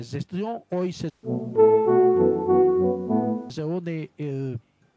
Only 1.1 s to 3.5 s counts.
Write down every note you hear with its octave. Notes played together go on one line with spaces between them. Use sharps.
B2 F#3 A3
A2 A3 A4
B2 A3 F#4
F#2 E3 B3 A4
F#2 E3 B3 F#4
F#2 F#3 B3
A2 A3 B3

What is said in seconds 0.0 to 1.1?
gestión, hoy se